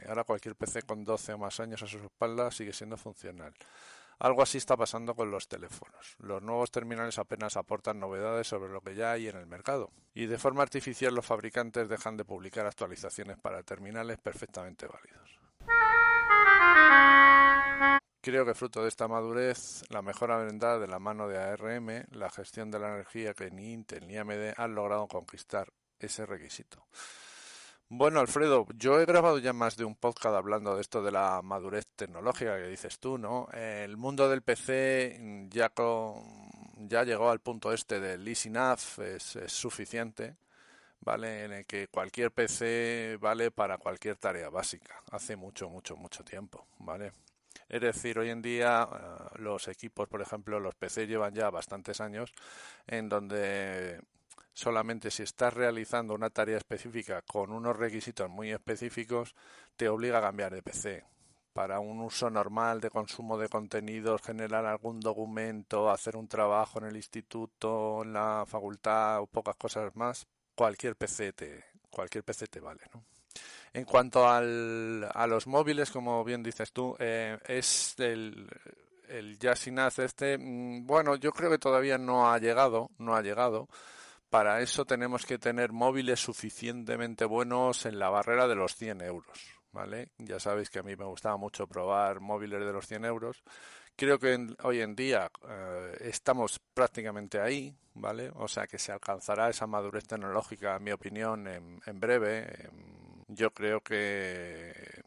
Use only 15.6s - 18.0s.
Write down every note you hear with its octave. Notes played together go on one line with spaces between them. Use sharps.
A#4
A4
A#4
G#4
G4
F4
D#4
C#4
C#4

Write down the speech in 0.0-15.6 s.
Ahora cualquier PC con 12 o más años a su espalda sigue siendo funcional. Algo así está pasando con los teléfonos. Los nuevos terminales apenas aportan novedades sobre lo que ya hay en el mercado. Y de forma artificial los fabricantes dejan de publicar actualizaciones para terminales perfectamente válidos.